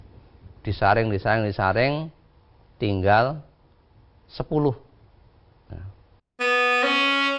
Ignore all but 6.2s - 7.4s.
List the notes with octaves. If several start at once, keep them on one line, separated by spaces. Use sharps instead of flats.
B3
C#4